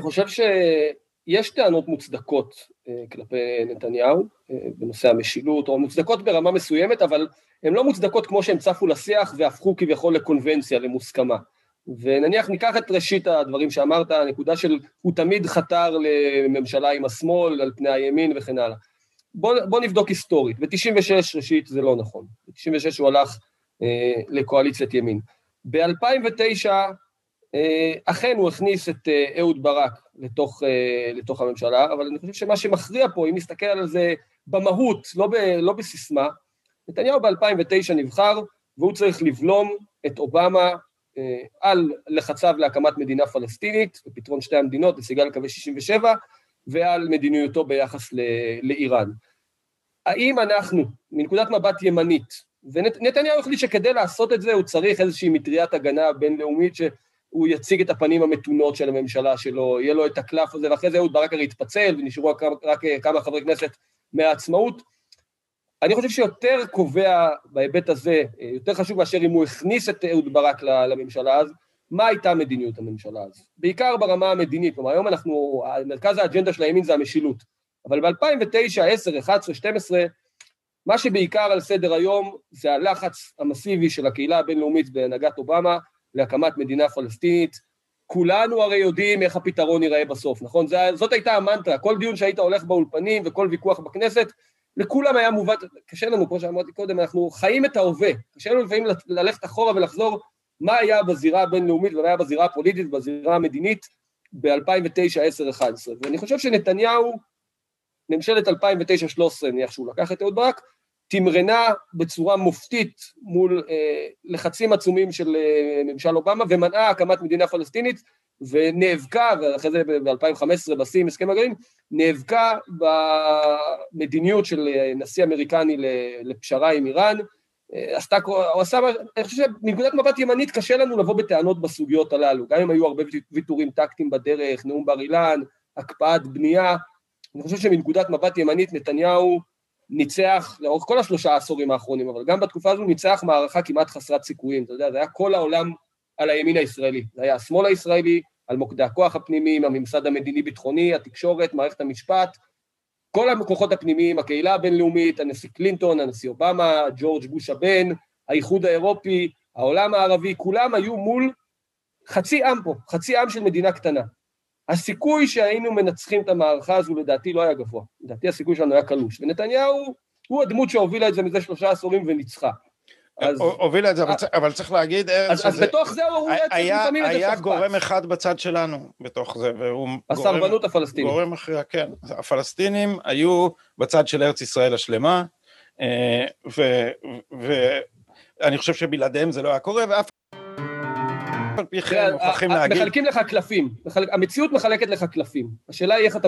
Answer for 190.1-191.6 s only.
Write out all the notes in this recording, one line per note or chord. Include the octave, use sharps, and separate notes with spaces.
G3
D3
C3
C3
F3
D3
C3
A#2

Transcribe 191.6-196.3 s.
על פי כן מוכרחים להגיד... מחלקים לך קלפים, המציאות מחלקת לך קלפים, השאלה היא איך אתה